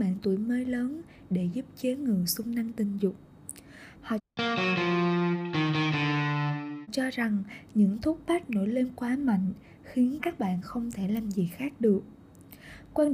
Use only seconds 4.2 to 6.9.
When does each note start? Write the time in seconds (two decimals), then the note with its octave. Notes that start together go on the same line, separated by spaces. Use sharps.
4.39 A#3
4.58 F#3
4.77 F3
5.54 D#3
5.75 D#3
5.93 D3